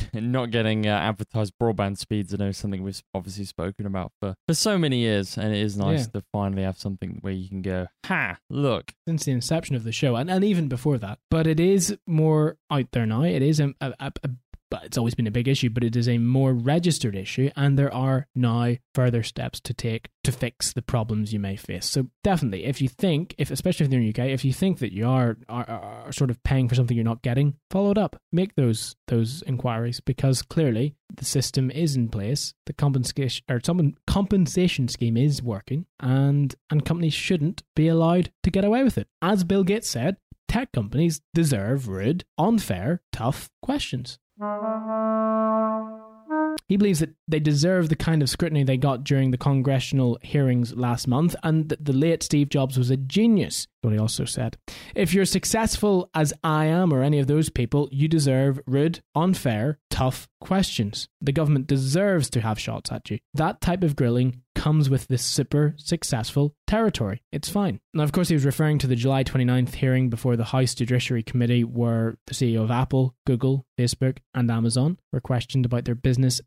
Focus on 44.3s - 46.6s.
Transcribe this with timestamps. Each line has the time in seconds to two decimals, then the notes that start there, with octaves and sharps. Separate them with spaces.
44.40 G#3
44.61 A3
44.82 A3
46.29 D#4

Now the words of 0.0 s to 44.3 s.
not getting uh, advertised broadband speeds, I know something we've obviously spoken about for, for so many years, and it is nice yeah. to finally have something where you can go, ha, look. Since the inception of the show, and, and even before that. But it is more out there now. It is a, a, a but it's always been a big issue, but it is a more registered issue, and there are now further steps to take to fix the problems you may face. So definitely, if you think, if especially if you're in the UK, if you think that you are, are, are sort of paying for something you're not getting, follow it up. Make those those inquiries because clearly the system is in place. The compensation or some compensation scheme is working, and and companies shouldn't be allowed to get away with it. As Bill Gates said, tech companies deserve rude, unfair, tough questions.